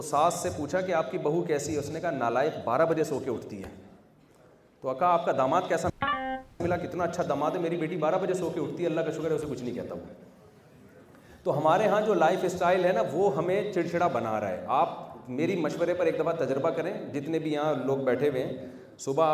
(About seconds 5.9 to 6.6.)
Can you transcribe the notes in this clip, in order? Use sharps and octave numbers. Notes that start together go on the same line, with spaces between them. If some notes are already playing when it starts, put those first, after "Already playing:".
C#4
D5
C4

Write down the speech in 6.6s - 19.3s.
ملا کتنا اچھا داماد ہے میری بیٹی بارہ بجے سو کے اٹھتی ہے اللہ کا شکر ہے اسے کچھ نہیں کہتا وہ تو ہمارے ہاں جو لائف اسٹائل ہے نا وہ ہمیں چڑچڑا بنا رہا ہے آپ میری مشورے پر ایک دفعہ تجربہ کریں جتنے بھی یہاں لوگ بیٹھے ہوئے ہیں صبح